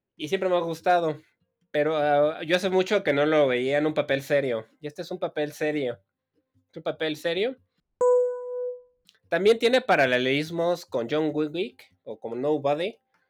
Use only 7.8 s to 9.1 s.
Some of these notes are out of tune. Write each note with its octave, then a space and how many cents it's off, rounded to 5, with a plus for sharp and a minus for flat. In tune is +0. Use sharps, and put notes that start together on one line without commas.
B4 +5